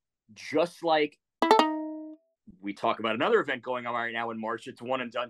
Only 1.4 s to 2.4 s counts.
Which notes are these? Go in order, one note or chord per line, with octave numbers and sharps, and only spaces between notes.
E4
A4
D#4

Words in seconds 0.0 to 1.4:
just like